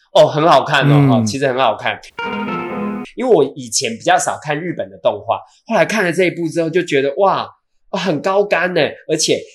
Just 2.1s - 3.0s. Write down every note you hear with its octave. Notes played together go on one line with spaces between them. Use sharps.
A#4
G#3 B3
A#4
F3 A4
G#3 B3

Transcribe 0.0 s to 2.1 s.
哦，很好看哦，嗯、哦，其实很好看。